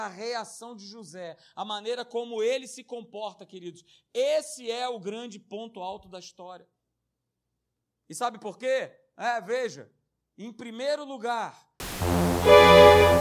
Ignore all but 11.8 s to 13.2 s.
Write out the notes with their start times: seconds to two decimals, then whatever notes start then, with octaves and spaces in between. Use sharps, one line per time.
12.01 F2
12.45 G#4 B4 D5